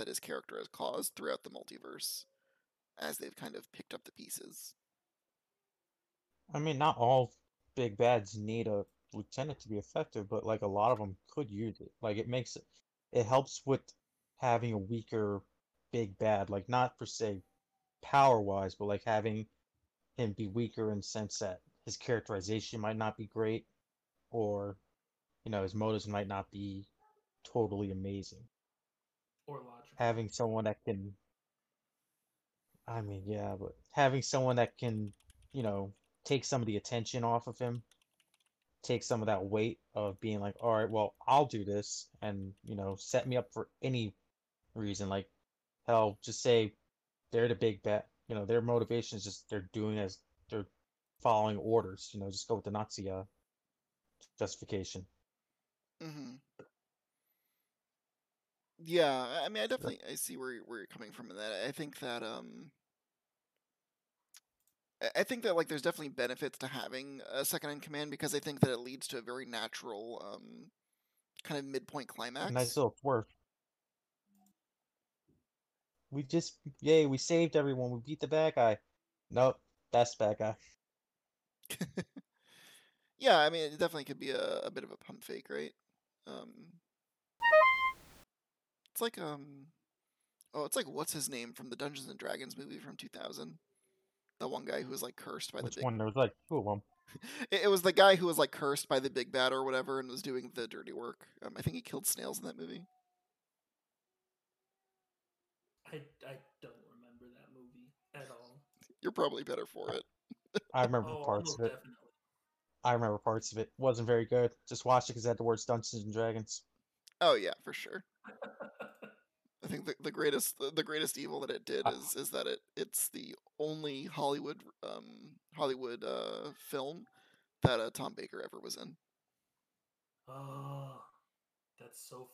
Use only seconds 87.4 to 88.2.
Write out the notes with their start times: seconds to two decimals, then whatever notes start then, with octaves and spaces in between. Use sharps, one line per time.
87.43 A#5
87.52 D#5
87.61 C6